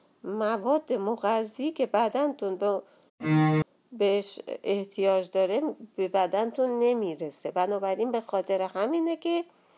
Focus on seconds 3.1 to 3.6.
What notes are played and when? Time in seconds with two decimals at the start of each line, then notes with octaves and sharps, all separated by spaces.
3.24 D#3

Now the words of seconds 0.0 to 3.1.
مواد مغذی که بدنتون به